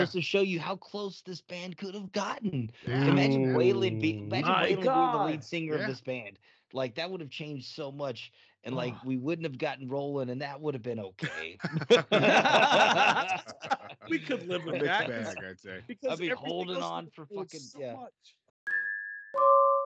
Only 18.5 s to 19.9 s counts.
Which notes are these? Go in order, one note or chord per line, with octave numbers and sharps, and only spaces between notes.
G#6 A6
C#5 C6 D6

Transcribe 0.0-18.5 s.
goes to show you how close this band could have gotten. Imagine Weiland, be, imagine My Weiland being the lead singer Yeah. of this band. Like that would have changed so much, and like ah. we wouldn't have gotten rolling, and that would have been okay. we could live with that. bag, I'd say. Because I'd be holding on for fucking so yeah. much.